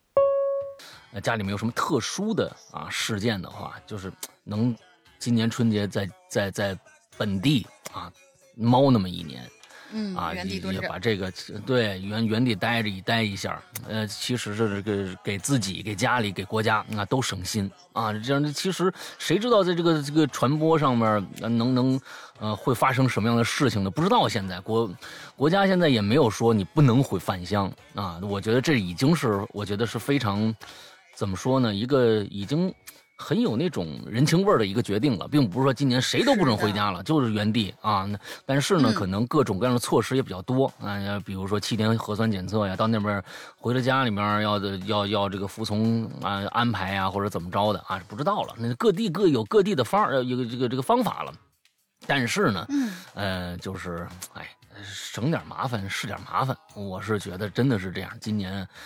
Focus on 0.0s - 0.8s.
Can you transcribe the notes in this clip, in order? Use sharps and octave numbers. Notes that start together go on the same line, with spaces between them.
C#5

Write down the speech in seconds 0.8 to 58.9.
家里面有什么特殊的啊事件的话，就是能今年春节在在在本地啊猫那么一年。嗯啊，也也把这个对原原地待着一待一下，呃，其实是这个给自己、给家里、给国家啊都省心啊。这样，其实谁知道在这个这个传播上面能能呃会发生什么样的事情呢？不知道。现在国国家现在也没有说你不能回返乡啊。我觉得这已经是我觉得是非常怎么说呢？一个已经。很有那种人情味儿的一个决定了，并不是说今年谁都不准回家了，就是原地啊。那但是呢，可能各种各样的措施也比较多啊，比如说七天核酸检测呀，到那边回了家里面要要要这个服从啊安排呀，或者怎么着的啊，不知道了。那各地各有各地的方呃，有个这个这个方法了。但是呢，呃，就是哎，省点麻烦是点麻烦。我是觉得真的是这样，今年